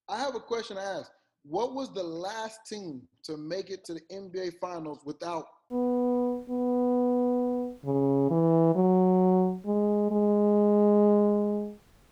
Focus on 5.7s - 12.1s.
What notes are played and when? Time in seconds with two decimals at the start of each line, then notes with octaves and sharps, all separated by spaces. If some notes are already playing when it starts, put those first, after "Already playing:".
Already playing: B3
6.50 B3
7.85 C#3
8.31 E3
8.75 F#3
9.66 G#3
10.11 G#3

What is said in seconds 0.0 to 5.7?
I have a question to ask. What was the last team to make it to the NBA Finals without